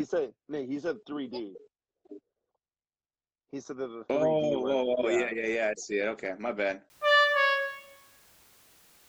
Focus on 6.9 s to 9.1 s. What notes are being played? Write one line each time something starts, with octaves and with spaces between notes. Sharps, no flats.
D5
C#5